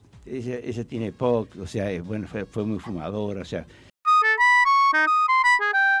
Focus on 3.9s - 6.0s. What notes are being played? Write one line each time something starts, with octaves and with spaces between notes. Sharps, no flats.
D#6
A4
B5
C#6
D#4
D#6
C6
B5
G#4
G5